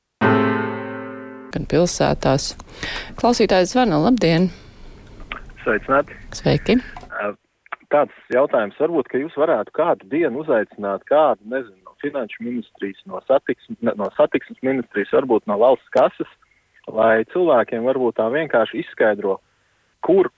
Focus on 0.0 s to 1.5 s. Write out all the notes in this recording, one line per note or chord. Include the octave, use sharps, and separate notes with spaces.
A2 C3 G#3 A3